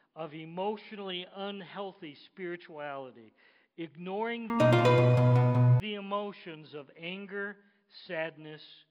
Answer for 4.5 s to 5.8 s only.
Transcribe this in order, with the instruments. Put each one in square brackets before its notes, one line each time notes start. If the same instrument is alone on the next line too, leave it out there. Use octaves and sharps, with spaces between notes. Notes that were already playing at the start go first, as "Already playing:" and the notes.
Already playing: [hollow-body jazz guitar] A#3
B2 D#4
F4
B2
B4
B2
B2
B3
B2